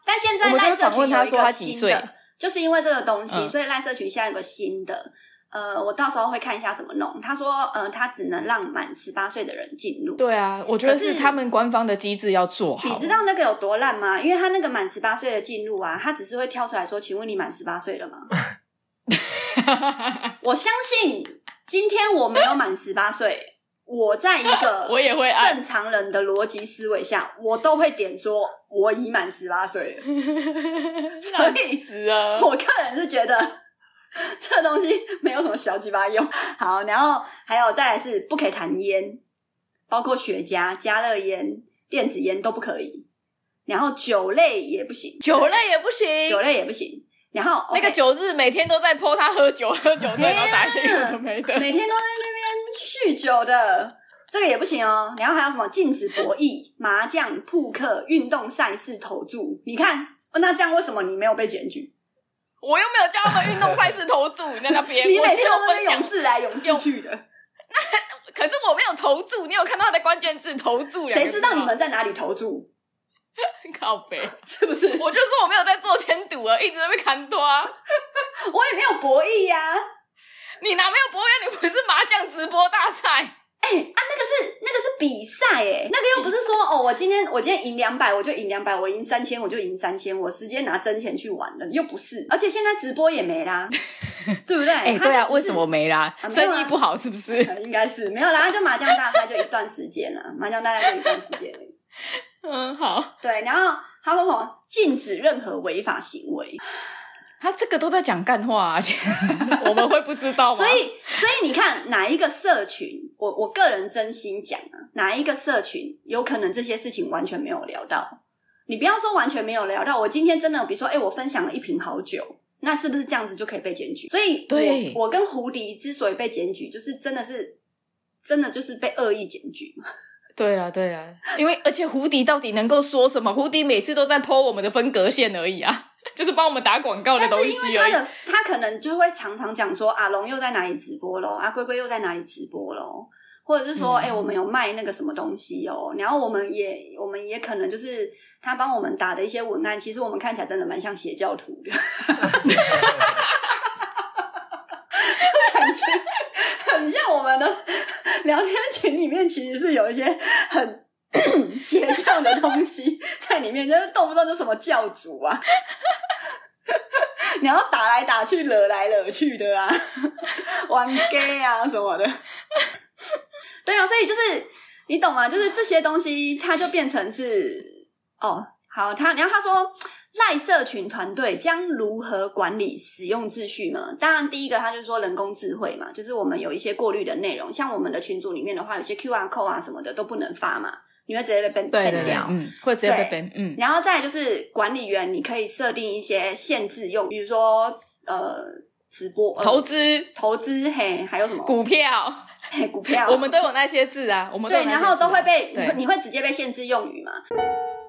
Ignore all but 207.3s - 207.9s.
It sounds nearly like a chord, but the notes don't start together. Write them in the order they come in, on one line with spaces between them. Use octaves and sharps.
A#4 A4 F#5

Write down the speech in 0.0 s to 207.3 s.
但现在赖社群有一个新的。就是因为这个东西，嗯、所以赖社群现在有个新的，呃，我到时候会看一下怎么弄。他说，呃，他只能让满十八岁的人进入。对啊，我觉得是他们官方的机制要做好。你知道那个有多烂吗？因为他那个满十八岁的进入啊，他只是会跳出来说：“请问你满十八岁了吗？”我相信今天我没有满十八岁。我在一个 我也会正常人的逻辑思维下，我都会点说，我已满十八岁了。所以，我个人是觉得这东西没有什么小鸡巴用。好，然后还有再来是不可以谈烟，包括雪茄、加热烟、电子烟都不可以。然后酒类也不行，酒类也不行，酒类也不行。然后那个九日每天都在 po 他喝酒，喝酒醉，然后打一些有的没的，每天都在那边酗酒的，这个也不行哦。然后还有什么禁止博弈、麻将、扑克、运动赛事投注？你看，那这样为什么你没有被检举？我又没有叫他们运动赛事投注，你在那边， 你每天都分勇士来勇士去的。那可是我没有投注，你有看到他的关键字投注？谁知道你们在哪里投注？靠北 是不是？我就说我没有在做签赌啊，一直在被砍多啊。我也没有博弈呀、啊。你哪没有博弈？你不是麻将直播大赛？哎、欸、啊，那个是那个是比赛哎，那个又不是说哦，我今天我今天赢两百，我就赢两百；我赢三千，我就赢三千。我直接拿真钱去玩了，又不是。而且现在直播也没啦，对不对？哎、欸，对啊，为什么没啦？啊、生意不好是不是？应该是没有啦，就麻将大赛就一段时间了， 麻将大赛就一段时间。嗯，好，对，然后他说什么？禁止任何违法行为。他这个都在讲干话、啊，我们会不知道吗？所以，所以你看，哪一个社群？我我个人真心讲啊，哪一个社群有可能这些事情完全没有聊到？你不要说完全没有聊到，我今天真的，比如说，哎，我分享了一瓶好酒，那是不是这样子就可以被检举？所以我，对，我跟胡迪之所以被检举，就是真的是真的就是被恶意检举嘛。对啊，对啊，因为而且胡迪到底能够说什么？胡迪每次都在 po 我们的分隔线而已啊，就是帮我们打广告的东西因为他的他可能就会常常讲说，阿龙又在哪里直播咯，阿龟龟又在哪里直播咯，或者是说，哎、我们有卖那个什么东西哦，然后我们也我们也可能就是他帮我们打的一些文案，其实我们看起来真的蛮像邪教徒的，就感觉很像我们的。聊天群里面其实是有一些很邪教的东西 在里面，就是动不动就什么教主啊，然后打来打去、惹来惹去的啊，玩 gay 啊什么的。对啊，所以就是你懂吗？就是这些东西，它就变成是哦，好，他然后他说。赖社群团队将如何管理使用秩序呢？当然，第一个他就说人工智慧嘛，就是我们有一些过滤的内容，像我们的群组里面的话，有些 QR code 啊什么的都不能发嘛，你会直接被 ban 掉，对对对，嗯，会直接被 ban，嗯。然后再来就是管理员，你可以设定一些限制用，比如说呃，直播、呃、投资、投资，嘿，还有什么股票。股票，我们都有那些字啊，我们对，然后都会被你会你会直接被限制用语嘛，